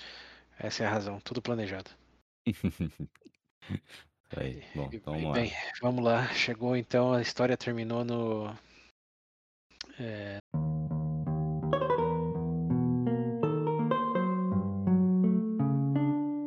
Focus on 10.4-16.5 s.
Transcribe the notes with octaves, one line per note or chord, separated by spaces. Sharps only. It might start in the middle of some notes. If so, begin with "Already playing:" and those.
D#2
D#2
D#2
D#2
C#5
C5
B4
E2 A#4
E2
B2
A#3
D#3 A4
A#4
A#3
C5
F#3 C5
G2
F#3
A3
C#3
D4